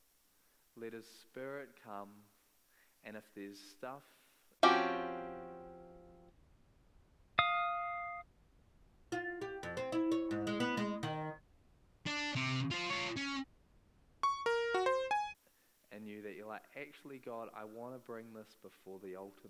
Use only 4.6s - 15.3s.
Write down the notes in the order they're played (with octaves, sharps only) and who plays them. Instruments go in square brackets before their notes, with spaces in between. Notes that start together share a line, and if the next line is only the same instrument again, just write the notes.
[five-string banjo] F3 C4 C#4 F#4 G4
[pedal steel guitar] F5 D#6
[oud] F4
G4
F2
C4
E4
C#5
G#2
G#3
B3
G#3
D#3
[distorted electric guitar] D4
C3
F4 C5
F4 C#5
C#4
[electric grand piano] C#6
A#4
F#4
C5
G#5